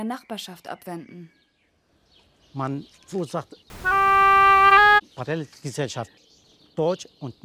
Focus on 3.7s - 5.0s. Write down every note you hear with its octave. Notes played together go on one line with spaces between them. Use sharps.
F#4
G4
G4
G#4